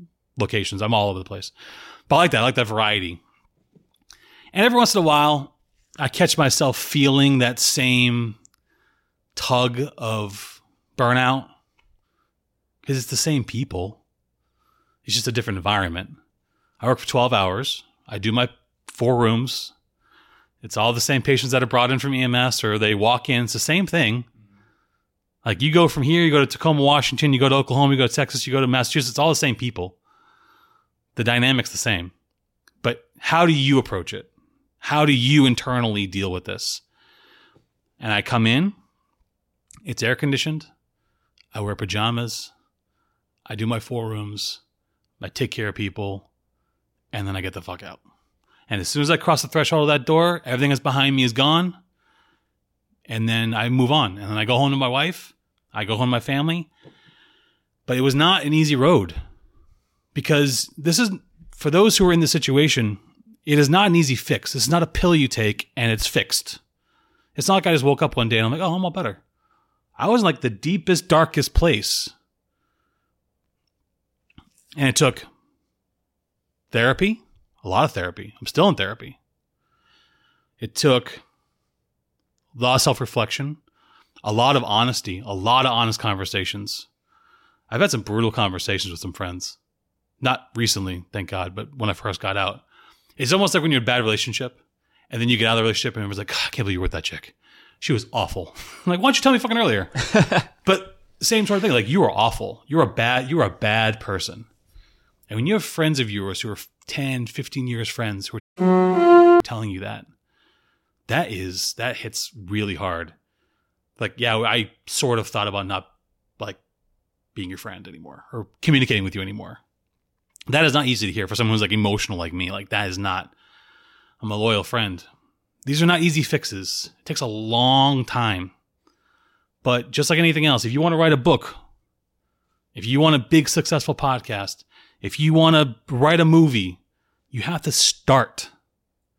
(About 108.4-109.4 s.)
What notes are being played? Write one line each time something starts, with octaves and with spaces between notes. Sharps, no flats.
F#3
F4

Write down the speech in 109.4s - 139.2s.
telling you that, that is, that hits really hard. Like, yeah, I sort of thought about not like being your friend anymore or communicating with you anymore. That is not easy to hear for someone who's like emotional like me. Like, that is not, I'm a loyal friend. These are not easy fixes. It takes a long time. But just like anything else, if you want to write a book, if you want a big successful podcast, if you want to write a movie, you have to start.